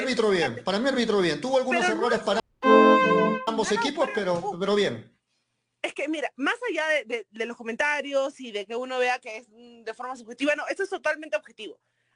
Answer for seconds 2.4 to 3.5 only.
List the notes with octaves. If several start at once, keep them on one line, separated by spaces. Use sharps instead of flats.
A3 C4 D#4 A4 C5
G2 F3 A3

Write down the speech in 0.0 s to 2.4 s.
árbitro bien, para mí árbitro bien. Tuvo algunos errores para